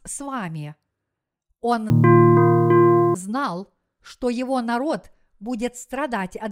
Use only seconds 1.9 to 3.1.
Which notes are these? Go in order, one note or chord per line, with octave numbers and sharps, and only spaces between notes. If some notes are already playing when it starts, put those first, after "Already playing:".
Already playing: A#2 D#3
F4
A#3
F4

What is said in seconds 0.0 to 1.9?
с вами. Он